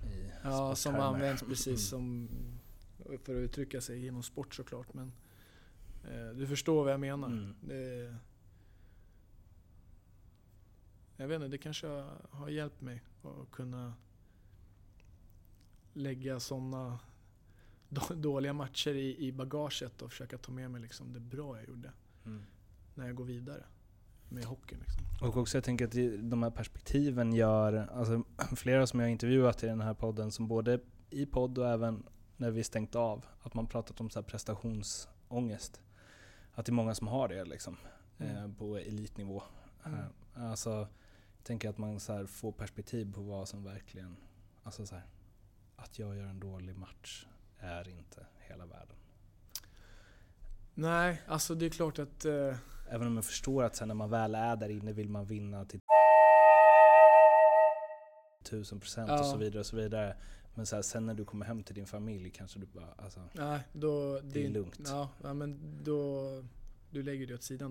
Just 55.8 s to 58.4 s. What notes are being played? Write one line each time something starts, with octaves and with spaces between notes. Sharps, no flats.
D#5 G5 A5